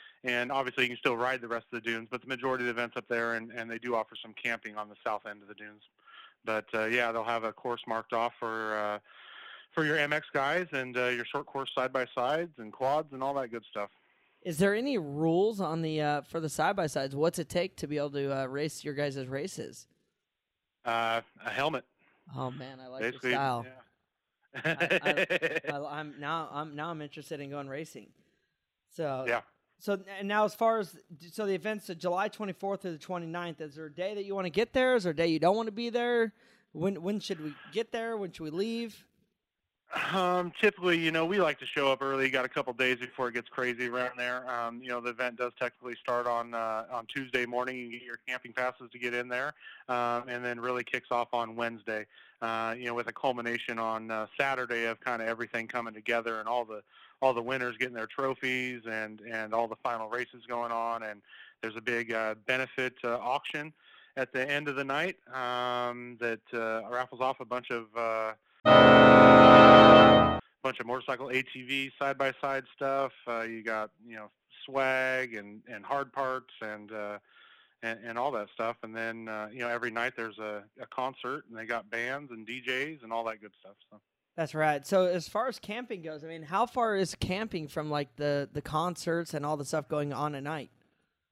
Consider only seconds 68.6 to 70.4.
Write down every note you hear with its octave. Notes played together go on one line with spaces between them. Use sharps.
E2 A2 C3 D4 D#5